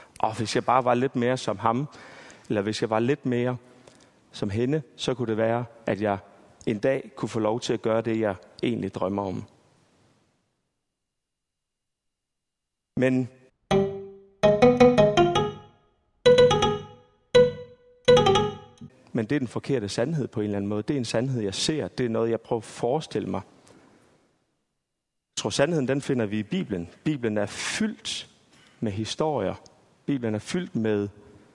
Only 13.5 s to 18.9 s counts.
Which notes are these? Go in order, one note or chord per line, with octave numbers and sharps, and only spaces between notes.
G3
G#3
B3
B3
G#3
F4
G#4
B4
B4
G#4
G#4
B4
B4
G#4
G4
G#4